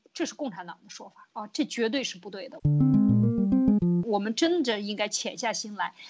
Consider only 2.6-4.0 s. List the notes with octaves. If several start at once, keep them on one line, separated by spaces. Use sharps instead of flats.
D3
C4
G#3
A#2
A#3
G3
C4
G#3
F3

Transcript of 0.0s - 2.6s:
这是共产党的说法啊，这绝对是不对的。